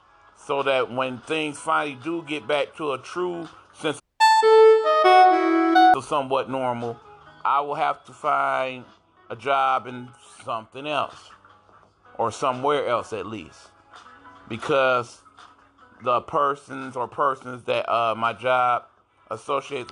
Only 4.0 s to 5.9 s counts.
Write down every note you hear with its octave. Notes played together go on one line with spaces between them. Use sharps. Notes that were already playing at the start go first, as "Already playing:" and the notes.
A5
A4
D#5
F#4
E4
F#5